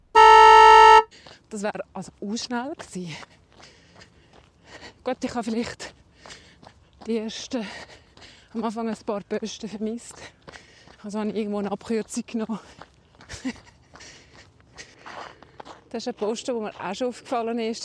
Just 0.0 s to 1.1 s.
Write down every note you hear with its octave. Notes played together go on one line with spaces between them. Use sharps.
A4 A#5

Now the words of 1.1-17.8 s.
Das wäre also auch schnell gewesen. Gut, ich habe vielleicht die ersten, am Anfang ein paar Bösten vermisst. Also habe ich irgendwo eine Abkürzung genommen. Das ist ein Posten, wo mir auch schon aufgefallen ist.